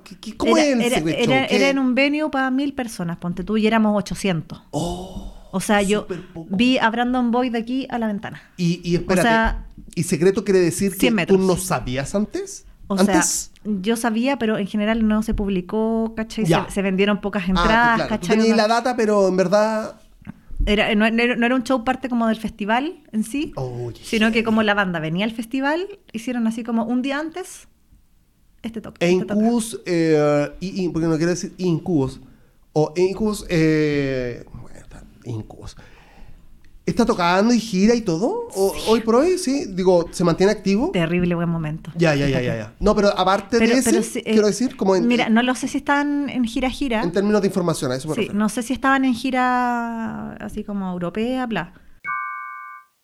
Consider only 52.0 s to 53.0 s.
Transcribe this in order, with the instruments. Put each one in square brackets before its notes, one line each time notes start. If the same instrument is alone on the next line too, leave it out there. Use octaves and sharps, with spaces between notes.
[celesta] C6 D6 F#6 G6 C#7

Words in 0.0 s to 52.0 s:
¿Qué- qué- ¿Cómo era, es el era- Secret era- Show? ¿Qué- era en un venue para mil personas, ponte tú, y éramos 800. Oh, O sea, yo vi a Brandon Boy de aquí a la ventana. Y, y espérate, O sea, ¿y secreto quiere decir que 100 metros. tú no sabías antes? O ¿Antes? sea, yo sabía, pero en general no se publicó, ¿cachai? Se, se vendieron pocas Ah, entradas, claro, tú ¿cachai? tenías Onda- la data, pero en verdad... Era, no, no era un show parte como del festival en sí, Oh, sino que como la banda venía al festival, hicieron así como un día antes este toque. E este. Incubus, eh, y, y- porque no quiero decir Incubus, o Incubus, eh, bueno, está, Incubus. ¿Está tocando y gira y todo? O- Hoy por hoy, sí. Digo, ¿se mantiene activo? Terrible buen momento. Ya, ya, ya, ya, ya. No, pero aparte de ese, sí, eh, quiero decir, como en, Mira, no lo sé si están en gira gira. en términos de información, a eso me Sí, refiero. no sé si estaban en gira así como europea, bla.